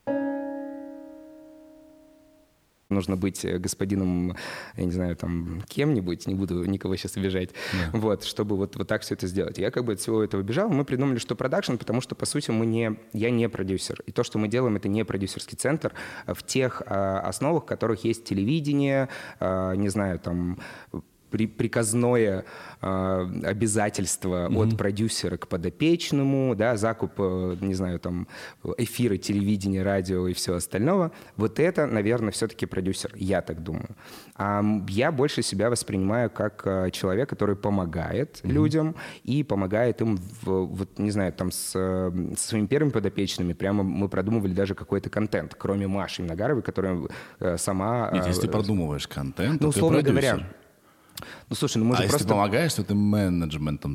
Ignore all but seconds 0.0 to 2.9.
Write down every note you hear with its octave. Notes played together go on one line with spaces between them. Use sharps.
C#4 D#4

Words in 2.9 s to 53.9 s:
нужно быть э, господином, я не знаю, там, кем-нибудь, не буду никого сейчас обижать, вот, чтобы вот, вот так все это сделать. Я как бы от всего этого бежал. Мы придумали, что продакшн, потому что, по сути, мы не, я не продюсер. И то, что мы делаем, это не продюсерский центр в тех а, основах, в которых есть телевидение, а, не знаю, там, при, приказное э, обязательство mm-hmm. от продюсера к подопечному, да, закуп, э, не знаю, там, эфира, телевидения, радио и все остального, вот это, наверное, все-таки продюсер, я так думаю. А я больше себя воспринимаю как э, человек, который помогает mm-hmm. людям и помогает им, в, вот, не знаю, там, с, с своими первыми подопечными, прямо мы продумывали даже какой-то контент, кроме Маши Нагаровой, которая э, сама... Нет, если ты продумываешь контент, ну, условно говоря, ну, слушай, ну мы а же просто... если помогаешь, то ты менеджментом